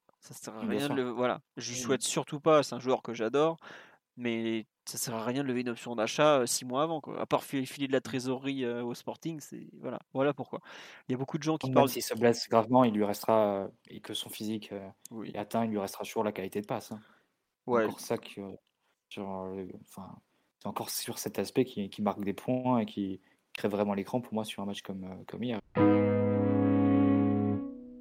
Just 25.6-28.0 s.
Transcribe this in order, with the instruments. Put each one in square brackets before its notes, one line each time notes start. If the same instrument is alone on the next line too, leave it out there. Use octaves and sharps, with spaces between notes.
[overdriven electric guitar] G#2 [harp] B3 D#4 C7
[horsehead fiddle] C#4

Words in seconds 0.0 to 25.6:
ça sert à rien de le... Voilà, je lui souhaite surtout pas, c'est un joueur que j'adore, mais ça sert à rien de lever une option d'achat six mois avant, quoi. À part filer de la trésorerie au Sporting, c'est voilà, voilà pourquoi. Il y a beaucoup de gens qui Même parlent. S'il se blesse gravement, il lui restera et que son physique est atteint, il lui restera toujours la qualité de passe. Hein. Ouais. Encore ça que, enfin, c'est encore sur cet aspect qui, qui marque des points et qui, crée vraiment l'écran pour moi sur un match comme, euh, comme hier.